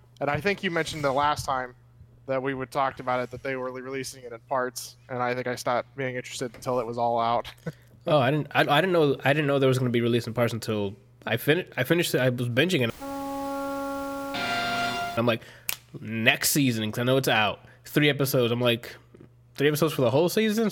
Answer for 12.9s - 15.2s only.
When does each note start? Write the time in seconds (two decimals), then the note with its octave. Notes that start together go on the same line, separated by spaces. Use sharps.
13.00 C#4
14.35 B2 G3 F5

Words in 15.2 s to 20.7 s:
I'm like, next season because I know it's out. Three episodes. I'm like, three episodes for the whole season.